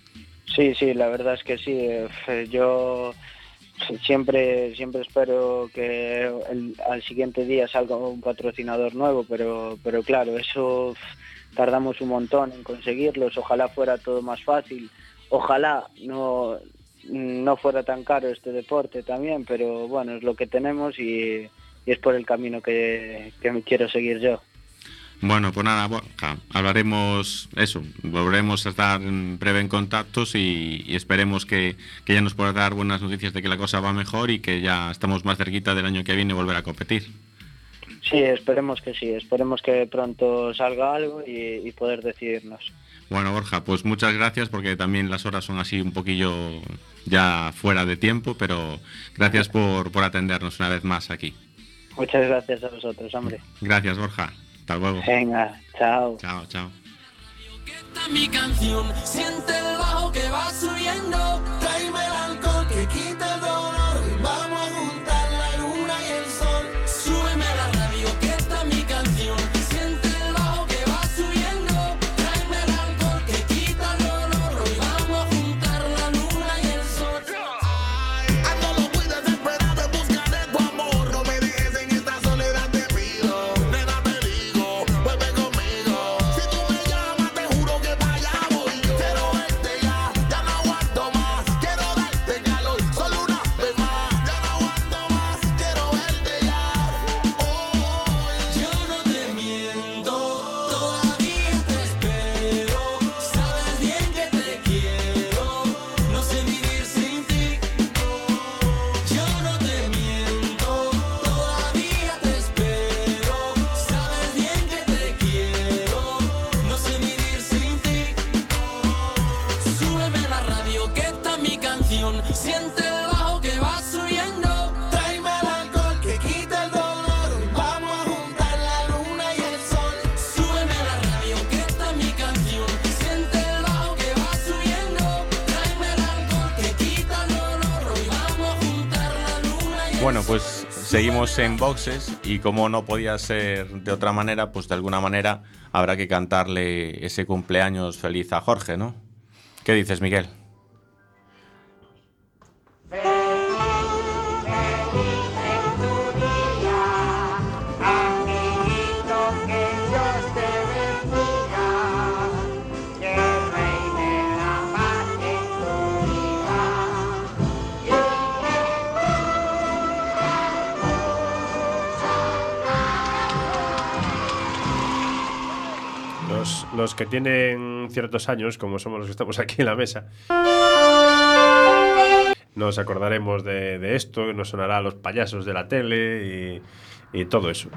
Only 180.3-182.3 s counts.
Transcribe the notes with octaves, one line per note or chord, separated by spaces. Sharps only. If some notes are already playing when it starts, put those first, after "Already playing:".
Already playing: F4
D5
F4
D4
D5
C5
G4
C4 G4
C4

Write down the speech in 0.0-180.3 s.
Sí, sí, la verdad es que sí. Eh, yo siempre siempre espero que al siguiente día salga un patrocinador nuevo, pero pero claro, eso tardamos un montón en conseguirlos. Ojalá fuera todo más fácil. Ojalá no no fuera tan caro este deporte también, pero bueno, es lo que tenemos y, es por el camino que, que quiero seguir yo. Bueno, pues nada, hablaremos eso, volveremos a estar en breve en contactos y, esperemos que, ya nos pueda dar buenas noticias de que la cosa va mejor y que ya estamos más cerquita del año que viene volver a competir. Sí, esperemos que sí, esperemos que pronto salga algo y, poder decidirnos. Bueno, Borja, pues muchas gracias porque también las horas son así un poquillo ya fuera de tiempo, pero gracias por, por atendernos una vez más aquí. Muchas gracias a vosotros, hombre. Gracias, Borja. Hasta luego. Venga, chao. Chao, chao. Mi canción, siente el bajo que va subiendo, tráeme el alcohol que quita el dolor, en boxes y como no podía ser de otra manera, pues de alguna manera habrá que cantarle ese cumpleaños feliz a Jorge, ¿no? ¿Qué dices, Miguel? Los, los que tienen ciertos años, como somos los que estamos aquí en la mesa,